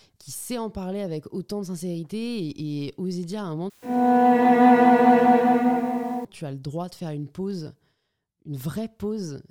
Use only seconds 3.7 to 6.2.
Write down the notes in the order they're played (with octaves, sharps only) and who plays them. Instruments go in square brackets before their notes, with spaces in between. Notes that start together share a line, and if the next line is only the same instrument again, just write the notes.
[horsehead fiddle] A#3 B3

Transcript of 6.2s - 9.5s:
tu as le droit de faire une pause, une vraie pause.